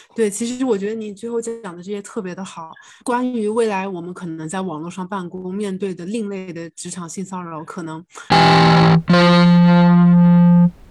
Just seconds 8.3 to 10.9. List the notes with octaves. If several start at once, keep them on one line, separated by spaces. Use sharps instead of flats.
E3 G4 G5 G#5
F3 C5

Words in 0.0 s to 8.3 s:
对，其实我觉得你最后讲的这些特别的好。关于未来我们可能在网络上办公面对的另类的职场性骚扰，可能